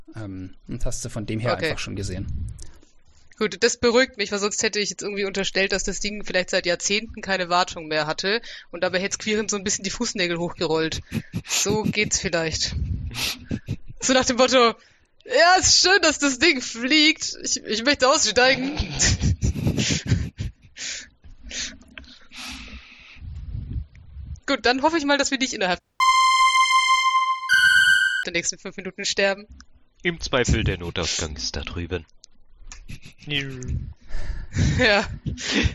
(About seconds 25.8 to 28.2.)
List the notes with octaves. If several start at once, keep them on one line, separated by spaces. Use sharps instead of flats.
C6
F#6 G6